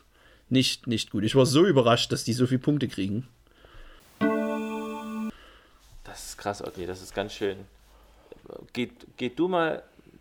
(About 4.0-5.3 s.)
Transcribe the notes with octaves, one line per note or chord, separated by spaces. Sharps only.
A3 D4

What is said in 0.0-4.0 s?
Nicht, nicht gut. Ich war so überrascht, dass die so viele Punkte kriegen.